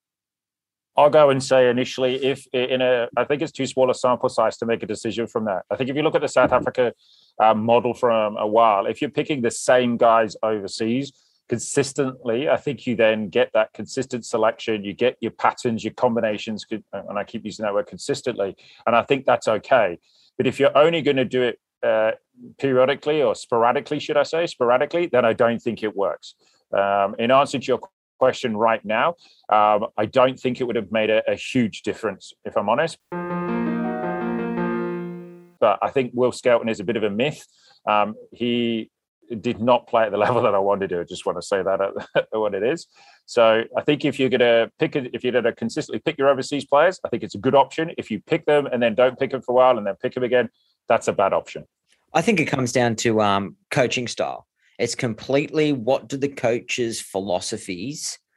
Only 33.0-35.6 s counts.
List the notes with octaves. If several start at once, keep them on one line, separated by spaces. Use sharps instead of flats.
F3
F3
A#3
D#4
F#4
F3
A#3
A#3
F3